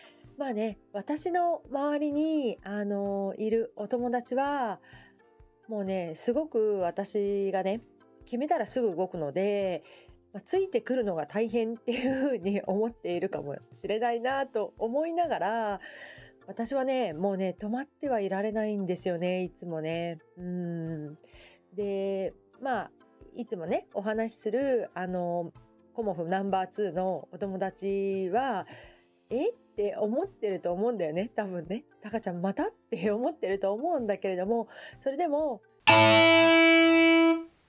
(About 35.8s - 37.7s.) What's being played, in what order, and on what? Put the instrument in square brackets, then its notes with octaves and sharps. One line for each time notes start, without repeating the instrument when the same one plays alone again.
[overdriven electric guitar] E4 A5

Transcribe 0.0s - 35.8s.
まあね私の周りにあのいるお友達はもうねすごく私がね決めたらすぐ動くので、まあ、ついてくるのが大変っていうふうに 思っているかもしれないなと思いながら私はねもうね止まってはいられないんですよねいつもね。うんでまあいつもねお話しするあの コモフナンバー2のお友達は え？って思ってると思うんだよね。多分ね。タカちゃんまた？って 思ってると思うんだけれどもそれでも